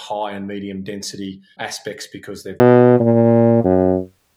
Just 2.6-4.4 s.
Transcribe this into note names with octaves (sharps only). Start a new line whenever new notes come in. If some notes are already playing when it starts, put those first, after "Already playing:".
Already playing: B2
A#2
F#2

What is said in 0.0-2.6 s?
high and medium density aspects because they've